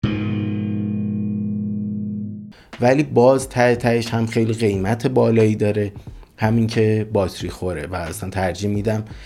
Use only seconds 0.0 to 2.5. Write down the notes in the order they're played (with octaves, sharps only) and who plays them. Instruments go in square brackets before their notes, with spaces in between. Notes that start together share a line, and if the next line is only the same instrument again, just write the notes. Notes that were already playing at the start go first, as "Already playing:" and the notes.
[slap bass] G#2 B2 D#3 F3